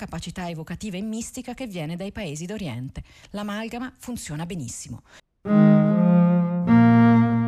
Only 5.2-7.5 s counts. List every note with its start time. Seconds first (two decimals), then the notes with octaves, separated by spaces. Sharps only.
5.47 D#3 G#3
5.94 F3
6.64 A#2 A#3